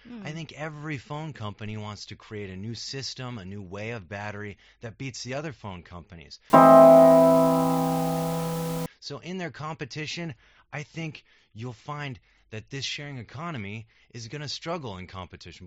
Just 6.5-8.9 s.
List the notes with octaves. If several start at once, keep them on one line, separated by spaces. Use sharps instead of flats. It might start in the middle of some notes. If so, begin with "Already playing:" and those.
E3 C4 D#5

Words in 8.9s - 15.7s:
So in their competition, I think you'll find that this sharing economy is going to struggle in competition.